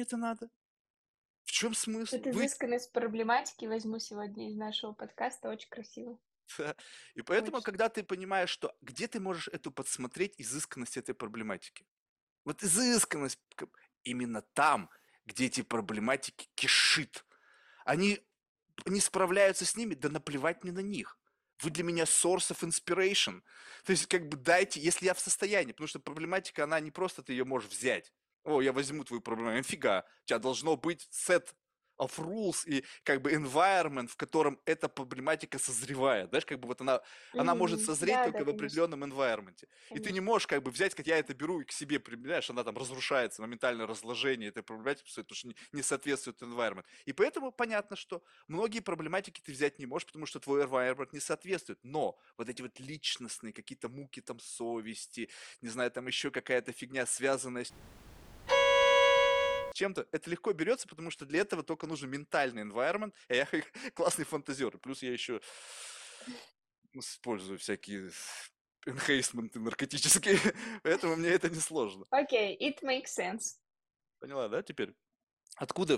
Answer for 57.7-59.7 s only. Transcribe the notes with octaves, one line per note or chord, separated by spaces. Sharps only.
B4 C#5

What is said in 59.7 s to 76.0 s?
чем-то, это легко берется, потому что для этого только нужен ментальный environment, а я классный фантазер. Плюс я еще использую всякие энхейсменты наркотические, поэтому мне это не сложно. Окей, okay, it makes sense. Поняла, да, теперь? Откуда